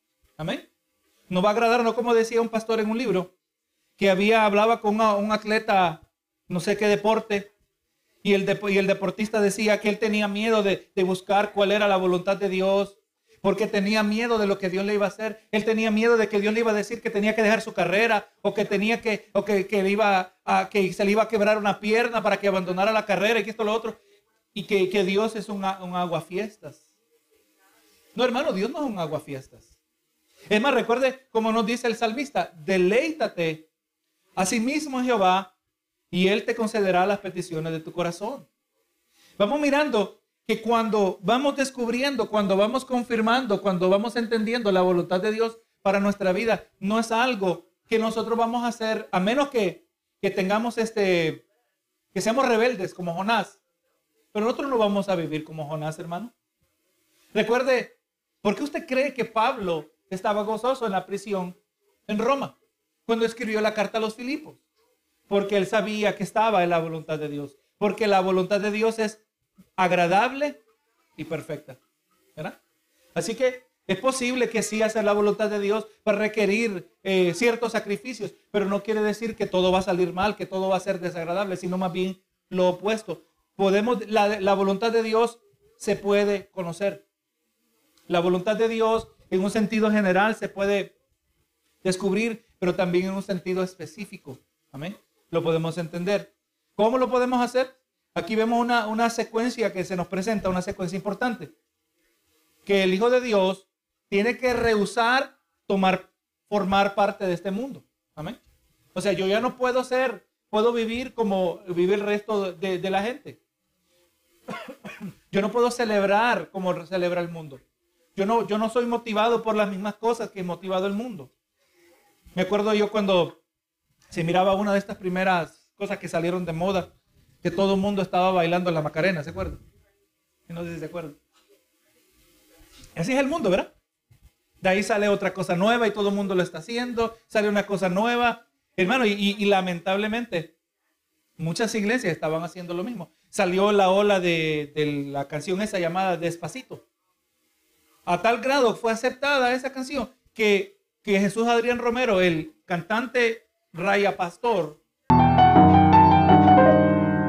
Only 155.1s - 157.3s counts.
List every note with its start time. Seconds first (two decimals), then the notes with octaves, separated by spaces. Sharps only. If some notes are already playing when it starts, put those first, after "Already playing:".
Already playing: E2 B2 A5
155.19 G5
155.38 F#5
155.56 F#2 D#3 F#5
155.74 G5
155.93 A5
156.11 G5
156.29 G2 D#3 F#5
156.47 F#5
156.57 C5
156.66 D#5